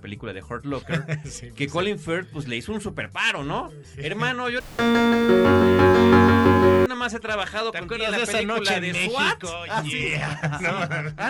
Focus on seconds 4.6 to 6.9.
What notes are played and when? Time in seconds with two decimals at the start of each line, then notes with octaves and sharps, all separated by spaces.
4.79 A#3
4.95 A#3
5.12 A#3
5.29 F#3
5.45 F#2
5.61 F#3
5.79 F#2
5.94 A#3
6.12 F#2
6.28 F#2
6.45 F#2
6.62 F#3